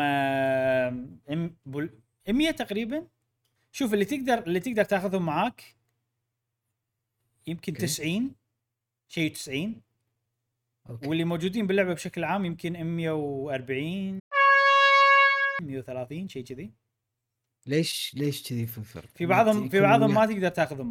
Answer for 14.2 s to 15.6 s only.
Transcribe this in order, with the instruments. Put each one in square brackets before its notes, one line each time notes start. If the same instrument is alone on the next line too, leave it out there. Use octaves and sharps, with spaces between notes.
[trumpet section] C#5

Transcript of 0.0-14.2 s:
إم بول- 100 تقريبا شوف اللي تقدر اللي تقدر تاخذهم معاك يمكن أوكي. 90 شيء 90 أوكي واللي موجودين باللعبة بشكل عام يمكن 140